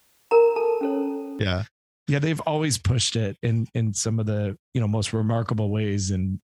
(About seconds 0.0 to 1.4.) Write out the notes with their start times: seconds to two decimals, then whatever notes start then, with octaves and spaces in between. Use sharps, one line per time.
0.31 A#4 A#5
0.56 A4 A5
0.81 C#4 A4 C#5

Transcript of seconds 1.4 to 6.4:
yeah. yeah they've always pushed it in in some of the you know most remarkable ways in